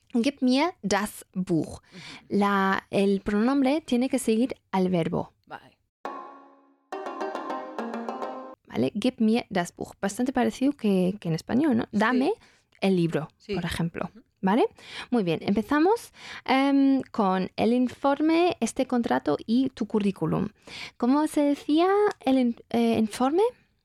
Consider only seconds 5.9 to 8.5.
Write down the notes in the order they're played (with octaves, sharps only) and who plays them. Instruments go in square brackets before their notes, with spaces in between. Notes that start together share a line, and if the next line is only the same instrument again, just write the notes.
[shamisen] C#4 F4
D#4 G4
C#4 F4
D#4 G4
C#4 F4
C4 D#4
A#3 C#4
A#3
C4
C4 D#4